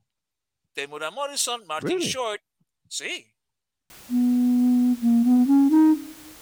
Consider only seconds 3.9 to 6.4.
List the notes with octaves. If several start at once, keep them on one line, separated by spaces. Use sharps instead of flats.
B3
A#3
B3
C#4
D#4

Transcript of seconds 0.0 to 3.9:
Temura Morrison, Martin Really? Short, sí,